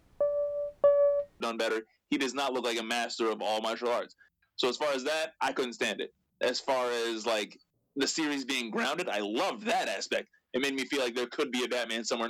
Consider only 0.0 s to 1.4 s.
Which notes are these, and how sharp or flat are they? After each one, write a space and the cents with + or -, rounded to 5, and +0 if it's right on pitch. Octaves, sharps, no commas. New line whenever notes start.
D5 -20
D5 -45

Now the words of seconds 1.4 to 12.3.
done better. He does not look like a master of all martial arts. So as far as that, I couldn't stand it. As far as like the series being grounded, I loved that aspect. It made me feel like there could be a Batman somewhere